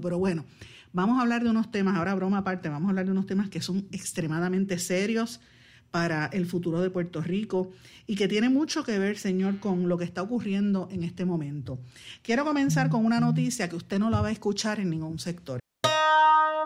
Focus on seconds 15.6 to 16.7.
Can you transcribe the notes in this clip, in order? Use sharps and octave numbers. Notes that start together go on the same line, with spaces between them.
D#4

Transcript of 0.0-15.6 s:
Pero bueno, vamos a hablar de unos temas, ahora broma aparte, vamos a hablar de unos temas que son extremadamente serios para el futuro de Puerto Rico y que tiene mucho que ver, señor, con lo que está ocurriendo en este momento. Quiero comenzar con una noticia que usted no la va a escuchar en ningún sector.